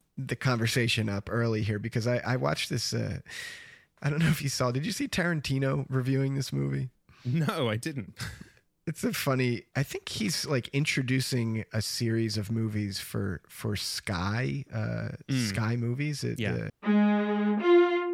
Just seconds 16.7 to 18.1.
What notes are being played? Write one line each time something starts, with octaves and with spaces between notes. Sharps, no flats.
G#3
F4